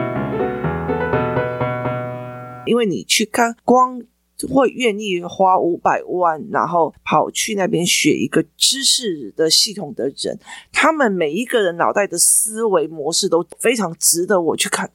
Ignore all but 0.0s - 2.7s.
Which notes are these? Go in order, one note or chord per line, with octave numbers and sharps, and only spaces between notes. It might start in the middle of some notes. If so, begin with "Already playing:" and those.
Already playing: B2 A3 E4 F#4 A4
C#2
A4
B3 F#4
E2
B3 A4
B4
B2 A4
B2 B4
B2
B2